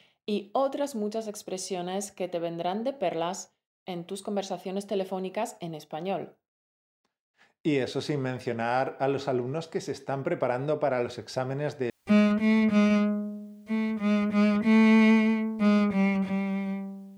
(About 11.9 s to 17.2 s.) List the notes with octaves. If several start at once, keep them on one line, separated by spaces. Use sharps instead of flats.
G#3
A3
G#3
A3
G#3
G#3
A3
G#3
G3
G3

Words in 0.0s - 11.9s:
y otras muchas expresiones que te vendrán de perlas en tus conversaciones telefónicas en español. Y eso sin mencionar a los alumnos que se están preparando para los exámenes de